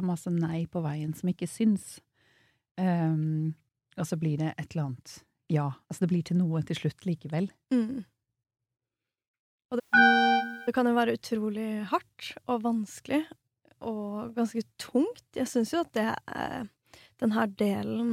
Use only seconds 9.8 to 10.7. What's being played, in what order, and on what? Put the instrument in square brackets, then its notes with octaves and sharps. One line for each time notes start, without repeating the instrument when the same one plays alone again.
[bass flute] A#3 [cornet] G5 [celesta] F#6 G6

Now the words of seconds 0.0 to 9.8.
er masse nei på veien som ikke syns. Um, og så blir det et eller annet ja. Altså det blir til noe til slutt likevel. Mm. Og